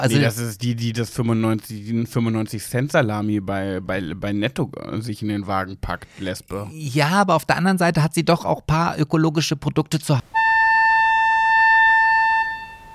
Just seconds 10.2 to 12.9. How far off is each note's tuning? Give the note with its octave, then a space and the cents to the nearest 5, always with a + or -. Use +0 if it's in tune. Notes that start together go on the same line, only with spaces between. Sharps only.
A5 +25